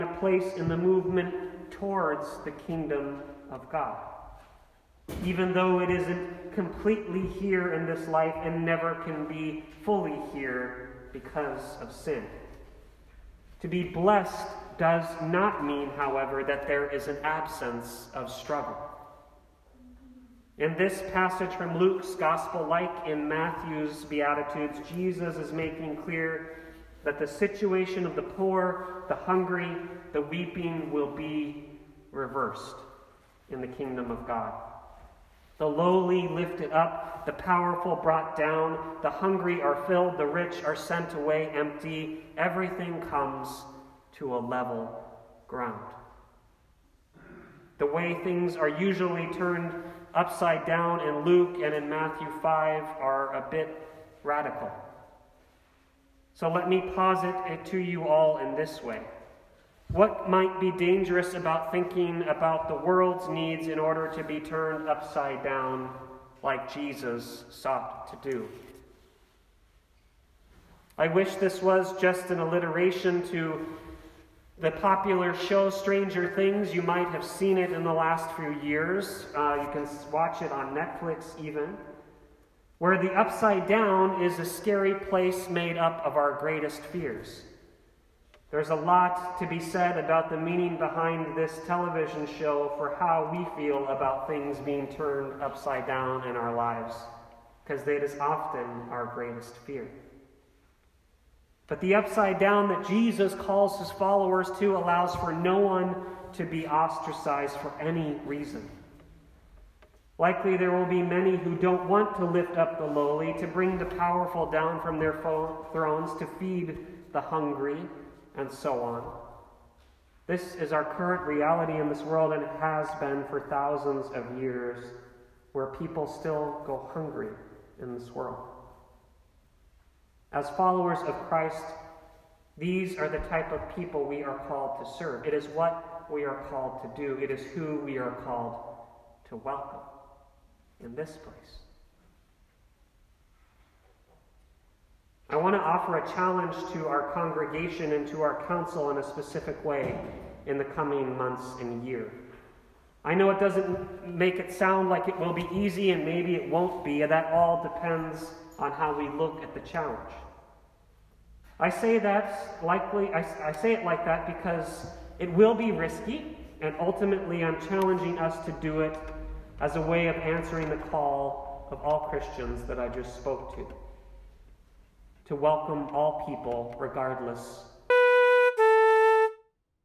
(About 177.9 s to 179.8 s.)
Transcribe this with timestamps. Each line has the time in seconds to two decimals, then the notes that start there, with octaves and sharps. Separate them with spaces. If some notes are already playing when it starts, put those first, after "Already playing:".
Already playing: B4
178.57 A4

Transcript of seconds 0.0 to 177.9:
a place in the movement towards the kingdom of God. Even though it isn't completely here in this life and never can be fully here because of sin. To be blessed does not mean, however, that there is an absence of struggle. In this passage from Luke's Gospel, like in Matthew's Beatitudes, Jesus is making clear that the situation of the poor, the hungry, the weeping will be reversed in the kingdom of God. The lowly lifted up, the powerful brought down, the hungry are filled, the rich are sent away empty. Everything comes to a level ground. The way things are usually turned upside down in Luke and in Matthew 5 are a bit radical. So let me posit it to you all in this way. What might be dangerous about thinking about the world's needs in order to be turned upside down like Jesus sought to do. I wish this was just an alliteration to the popular show Stranger Things. You might have seen it in the last few years. Uh, you can watch it on Netflix, even. Where the upside down is a scary place made up of our greatest fears. There's a lot to be said about the meaning behind this television show for how we feel about things being turned upside down in our lives, because that is often our greatest fear. But the upside down that Jesus calls his followers to allows for no one to be ostracized for any reason. Likely there will be many who don't want to lift up the lowly, to bring the powerful down from their thrones, to feed the hungry and so on. This is our current reality in this world, and it has been for thousands of years, where people still go hungry in this world. As followers of Christ, these are the type of people we are called to serve. It is what we are called to do, it is who we are called to welcome in this place. I want to offer a challenge to our congregation and to our council in a specific way in the coming months and year. I know it doesn't make it sound like it will be easy, and maybe it won't be. And that all depends on how we look at the challenge. I say that likely, I, I say it like that because it will be risky, and ultimately I'm challenging us to do it as a way of answering the call of all Christians that I just spoke to to welcome all people regardless